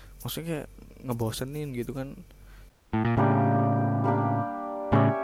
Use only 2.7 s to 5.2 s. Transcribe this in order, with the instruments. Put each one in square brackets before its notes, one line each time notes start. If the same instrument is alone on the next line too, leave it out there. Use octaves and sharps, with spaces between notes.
[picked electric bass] A2
A#2
[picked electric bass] A2 C#3 [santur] G3 A#3 D4 G4
[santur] G3 A#3 D4 G4
[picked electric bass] A2 C#3 [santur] C#4 G4 C#5 E5